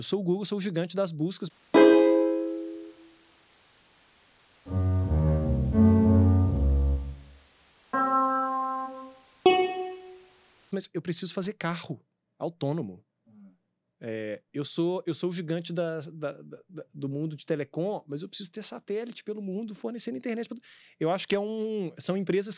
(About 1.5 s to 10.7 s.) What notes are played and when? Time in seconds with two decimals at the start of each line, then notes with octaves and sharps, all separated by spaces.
1.74 E4 G#4 C5
4.68 F#2
5.08 D#2
5.41 C2
5.72 F#2 A3
6.02 F#2
6.51 C#2
7.93 C4
9.46 F#4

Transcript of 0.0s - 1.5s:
sou o Google, sou o gigante das buscas,